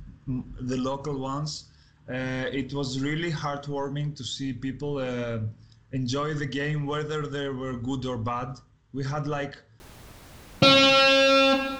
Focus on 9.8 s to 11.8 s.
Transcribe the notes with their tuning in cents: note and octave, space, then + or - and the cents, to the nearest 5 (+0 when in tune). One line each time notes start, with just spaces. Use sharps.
C#4 -40